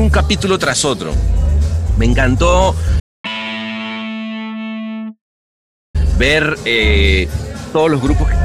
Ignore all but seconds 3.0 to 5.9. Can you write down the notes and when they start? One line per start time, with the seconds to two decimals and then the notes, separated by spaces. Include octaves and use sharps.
3.25 A3 B5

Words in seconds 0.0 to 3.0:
un capítulo tras otro. Me encantó